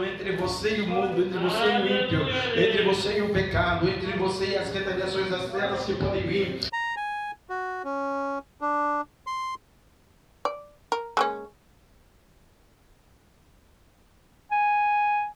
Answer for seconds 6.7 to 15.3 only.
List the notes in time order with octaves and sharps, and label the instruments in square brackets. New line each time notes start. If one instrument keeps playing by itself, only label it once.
[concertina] A#5
G#5
F#4
C#4
D4
C6
[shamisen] D5
A#4
G#3 A#3 C#4
[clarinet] G#5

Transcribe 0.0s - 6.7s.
entre você e o mundo, entre você e o ímpio, entre você e o pecado, entre você e as retaliações das terras que podem vir